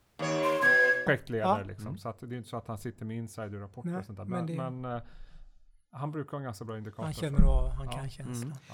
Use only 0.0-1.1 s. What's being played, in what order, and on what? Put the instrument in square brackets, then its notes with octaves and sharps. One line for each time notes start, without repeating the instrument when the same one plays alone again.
[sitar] D#2 C#5
[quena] C6
[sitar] B2 [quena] G#6